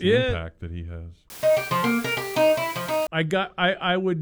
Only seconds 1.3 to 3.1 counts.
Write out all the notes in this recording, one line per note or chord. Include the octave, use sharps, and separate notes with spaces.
D#4
G4
F3
A#3
A#4
G4
D#4
E4
F3
D#4